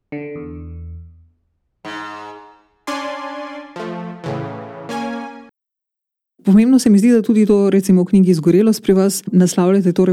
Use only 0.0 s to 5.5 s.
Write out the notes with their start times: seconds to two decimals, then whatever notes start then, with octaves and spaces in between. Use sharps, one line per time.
0.12 D3
0.35 E2
1.85 G#2
2.87 C#4 D4 D5 G#5 C6
3.76 F3 A3
4.24 A2 C#3 E3
4.89 A#3 C#4 G#5